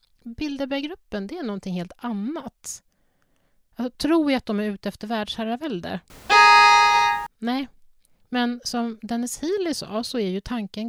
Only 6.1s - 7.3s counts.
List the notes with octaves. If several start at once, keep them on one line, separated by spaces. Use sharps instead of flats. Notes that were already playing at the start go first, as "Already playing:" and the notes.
G#4 A#5